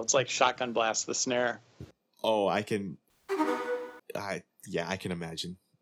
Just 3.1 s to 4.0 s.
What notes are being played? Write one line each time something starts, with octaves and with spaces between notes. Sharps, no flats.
G4
D#4
B4